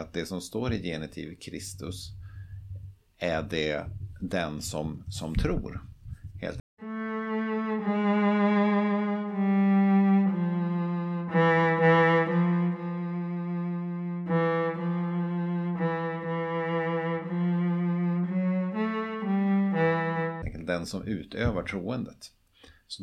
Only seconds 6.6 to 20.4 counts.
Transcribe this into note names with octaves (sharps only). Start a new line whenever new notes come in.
A3
G#3
G3
F3
E3
E3
F3
F3
E3
F3
E3
E3
F3
F#3
A3
G3
E3